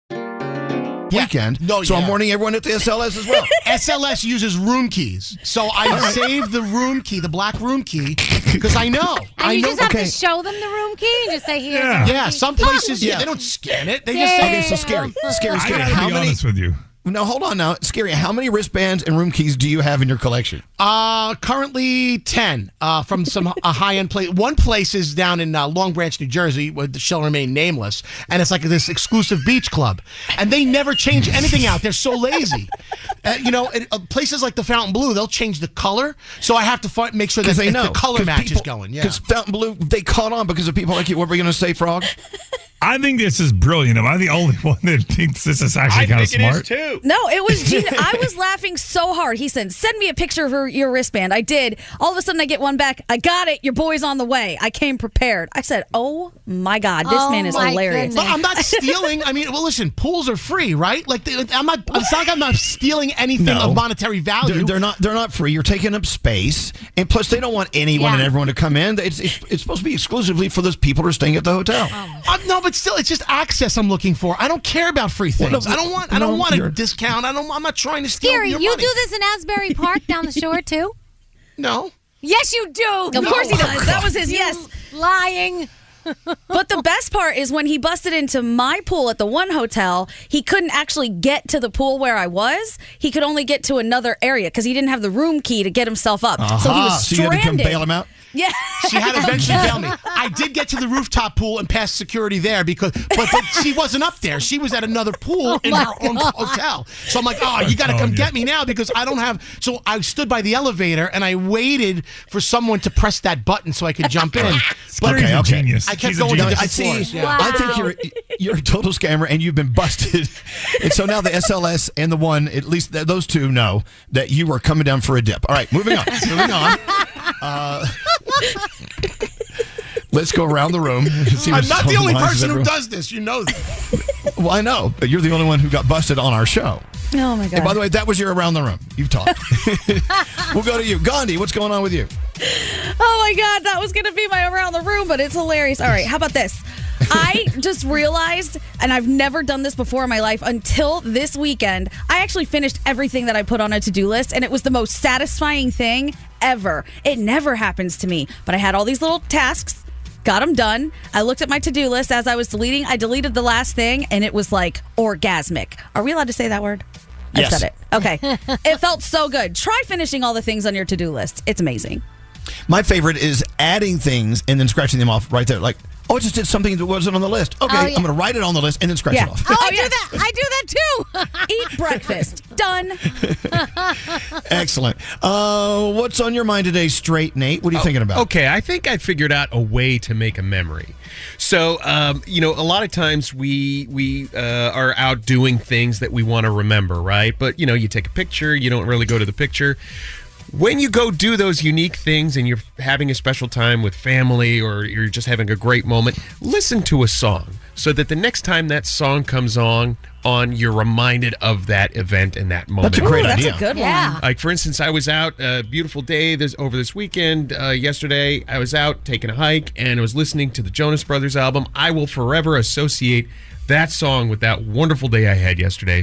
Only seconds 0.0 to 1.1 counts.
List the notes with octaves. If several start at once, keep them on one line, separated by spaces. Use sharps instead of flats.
G3 A#3 F4
C#3 G4
D4
F3 G#3 B3 C#4
D4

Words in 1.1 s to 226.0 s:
Yeah. weekend. No, so I'm warning everyone at the SLS as well. SLS uses room keys, so I saved the room key, the black room key, because I know. And I you know. just have okay. to show them the room key and just say, here. Yeah. yeah, some places yeah. Yeah. they don't scan it. They just say, Okay, so Skeery, Skeery, I Skeery. gotta How be many? honest with you. No, hold on now, Skeery. How many wristbands and room keys do you have in your collection? Uh, currently ten. Uh, from some a high end place. One place is down in uh, Long Branch, New Jersey, where the shall remain nameless, and it's like this exclusive beach club, and they never change anything out. They're so lazy. Uh, you know, and, uh, places like the Fontainebleau, they'll change the color, so I have to find, make sure that they know the color match is going. Yeah. Because Fontainebleau, they caught on because of people like you. What were we going to say, Frog? I think this is brilliant. Am I the only one that thinks this is actually kind of think it is smart? too. No, it was Gina. I was laughing so hard. He said, "Send me a picture of her, your wristband." I did. All of a sudden, I get one back. I got it. Your boy's on the way. I came prepared. I said, "Oh my god, this Oh man is my hilarious." goodness. I'm not stealing. I mean, well, listen, pools are free, right? Like, they, I'm not. It's not like I'm not stealing anything No. of monetary value. They're, they're not. They're not free. You're taking up space, and plus, they don't want anyone Yeah. and everyone to come in. It's, it's, it's supposed to be exclusively for those people who are staying at the hotel. Uh, no, but still, it's just access I'm looking for. I don't care about free Well, things. no, I don't want. I don't want a discount. I don't. I'm not trying to steal Gary, your you money. do this in Asbury Park down the shore too? No. Yes, you do. Of course he does. That was his yes. Lying. But the best part is when he busted into my pool at the one hotel, he couldn't actually get to the pool where I was. He could only get to another area because he didn't have the room key to get himself up. So he Aha, was so you had stranded. to come bail him out. Yeah. She had to eventually bail me. I did get to the rooftop pool and pass security there because, but, but she wasn't up there. She was at another pool in her own hotel. So I'm like, oh, you got to come get me now because I don't have. So I stood by the elevator and I waited for someone to press that button so I could jump in. But Okay, okay. genius. I kept He's a going to No. I see. floors. Yeah. I think you're you're a total scammer, and you've been busted. and so now the SLS and the one, at least those two, know that you are coming down for a dip. All right, moving on. moving on. Uh, let's go around the room. and see I'm not the only minds of person who does this. You know that. Well, I know, but you're the only one who got busted on our show. Oh my god. And by the way, that was your around the room. You've talked. we'll go to you, Gandhi. What's going on with you? Oh my god, that was gonna be my around the room, but it's hilarious. All right, how about this? I just realized, and I've never done this before in my life until this weekend. I actually finished everything that I put on a to do list, and it was the most satisfying thing ever. It never happens to me, but I had all these little tasks, got them done. I looked at my to do list as I was deleting. I deleted the last thing, and it was like orgasmic. Are we allowed to say that word? Yes. I said it. Okay. it felt so good. Try finishing all the things on your to do list. It's amazing. My favorite is adding things and then scratching them off right there. Like, oh, I just did something that wasn't on the list. Okay, Oh, yeah. I'm going to write it on the list and then scratch Yeah. it off. Oh, I Oh, do that. I do that too. Eat breakfast. Done. Excellent. Uh, what's on your mind today, Straight Nate? What are you thinking about? Okay, I think I figured out a way to make a memory. So, um, you know, a lot of times we we uh, are out doing things that we want to remember, right? But you know, you take a picture, you don't really go to the picture. When you go do those unique things and you're having a special time with family or you're just having a great moment, listen to a song so that the next time that song comes on, on you're reminded of that event and that moment. That's a great Ooh, that's a good Yeah. one. Like for instance, I was out a beautiful day this over this weekend. Uh, yesterday, I was out taking a hike and I was listening to the Jonas Brothers album. I will forever associate that song with that wonderful day I had yesterday.